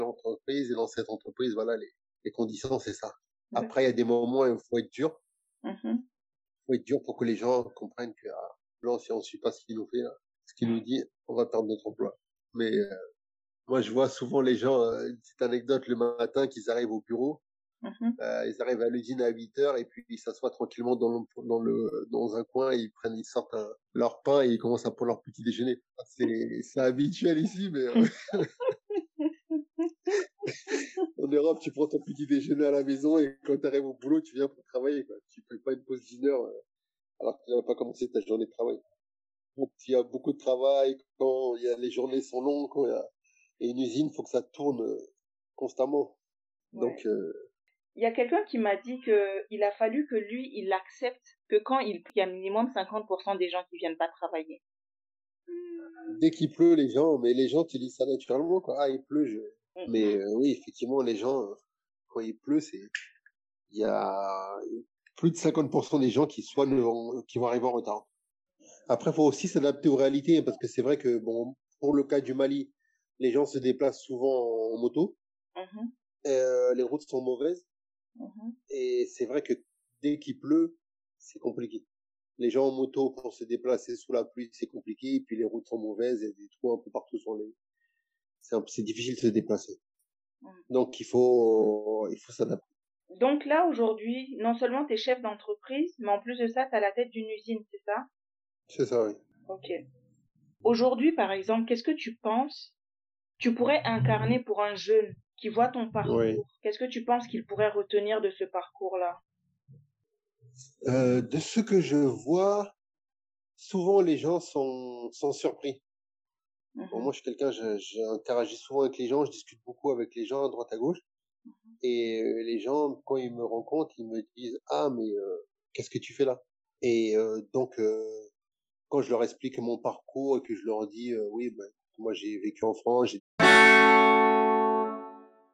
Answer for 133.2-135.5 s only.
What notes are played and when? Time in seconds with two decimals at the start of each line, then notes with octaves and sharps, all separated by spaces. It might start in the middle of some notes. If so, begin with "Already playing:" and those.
133.39 A3 C#4 F#4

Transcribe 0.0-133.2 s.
entreprise et dans cette entreprise, voilà, les, les conditions, c'est ça. Ouais. Après, il y a des moments où il faut être dur. Mhm. faut être dur pour que les gens comprennent que ah, là, si on suit pas ce qu'il nous fait, là, ce qu'il nous dit, on va perdre notre emploi. Mais euh, moi, je vois souvent les gens, euh, une petite anecdote le matin, qu'ils arrivent au bureau, Mhm. euh, ils arrivent à l'usine à 8 heures et puis ils s'assoient tranquillement dans le, dans le dans un coin, ils prennent, ils sortent un- leur pain et ils commencent à prendre leur petit déjeuner. C'est c'est habituel ici, mais en Europe, tu prends ton petit déjeuner à la maison et quand tu arrives au boulot, tu viens pour travailler. Quoi. Tu fais pas une pause d'une heure euh, alors que tu n'as pas commencé ta journée de travail. Donc, il y a beaucoup de travail, quand il y a, les journées sont longues, quand il y a, et une usine, faut que ça tourne euh, constamment. Donc, euh, Il y a quelqu'un qui m'a dit que il a fallu que lui, il accepte que quand il il y a minimum 50% des gens qui viennent pas travailler. dès qu'il pleut, les gens, mais les gens, tu dis ça naturellement, quoi. Ah, il pleut, je... Mais euh, oui, effectivement, les gens, euh, quand il pleut, c'est, il y a plus de 50% des gens qui soit ne vont, qui vont arriver en retard. Après, faut aussi s'adapter aux réalités, parce que c'est vrai que bon, pour le cas du Mali, les gens se déplacent souvent en moto, Mhm. euh, les routes sont mauvaises, Mhm. et c'est vrai que dès qu'il pleut, c'est compliqué. Les gens en moto pour se déplacer sous la pluie, c'est compliqué, et puis les routes sont mauvaises, il y a des trous un peu partout sur les, c'est un- c'est difficile de se déplacer. Mm. Donc il faut, il faut s'adapter. Donc là, aujourd'hui, non seulement tu es chef d'entreprise, mais en plus de ça, tu as la tête d'une usine, c'est ça? C'est ça, oui. Ok. Aujourd'hui, par exemple, qu'est-ce que tu penses? Tu pourrais incarner pour un jeune qui voit ton parcours Oui. Qu'est-ce que tu penses qu'il pourrait retenir de ce parcours-là? Euh, de ce que je vois, souvent les gens sont, sont surpris. Mhm. Bon, moi, je suis quelqu'un, j'interagis souvent avec les gens, je discute beaucoup avec les gens à droite à gauche. Et euh, les gens, quand ils me rencontrent, ils me disent ah mais euh, qu'est-ce que tu fais là? Et euh, donc euh, quand je leur explique mon parcours et que je leur dis oui ben moi j'ai vécu en France, j'ai